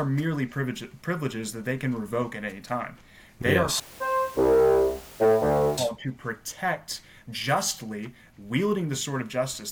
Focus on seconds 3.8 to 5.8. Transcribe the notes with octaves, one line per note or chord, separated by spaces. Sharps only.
C5
C2
A2
D2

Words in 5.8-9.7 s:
are called to protect justly, wielding the sword of justice.